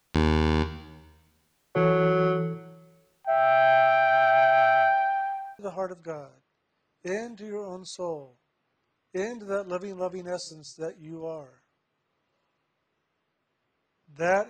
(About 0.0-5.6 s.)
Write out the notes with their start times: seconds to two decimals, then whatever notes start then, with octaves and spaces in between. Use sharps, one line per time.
0.15 D#2
1.75 E3 F#3 A4 C#5
3.27 E5 G5